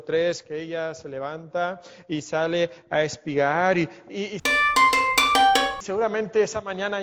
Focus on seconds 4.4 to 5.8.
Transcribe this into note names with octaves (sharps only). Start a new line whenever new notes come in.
D5
C6
C5
D6
G5
C#5